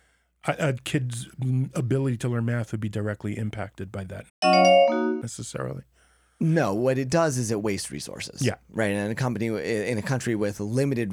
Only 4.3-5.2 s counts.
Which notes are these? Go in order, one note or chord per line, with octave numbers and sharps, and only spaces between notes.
F#3 C#4 F4 D#5 F#5
C#5 F5
C#5 F5
A#3 D#4 F#4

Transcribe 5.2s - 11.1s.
necessarily. No, what it does is it wastes resources. Yeah. Right. And in a company in a country with limited